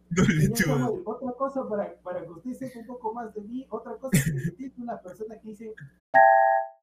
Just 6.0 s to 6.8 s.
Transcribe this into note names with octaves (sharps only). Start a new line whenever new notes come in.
E5 G5 A5 G#6 A#6